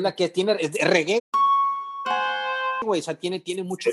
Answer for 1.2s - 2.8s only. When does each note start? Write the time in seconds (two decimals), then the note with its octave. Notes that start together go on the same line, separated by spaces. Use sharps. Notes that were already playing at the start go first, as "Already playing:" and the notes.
1.34 C#6
2.06 C5 F#5 G#5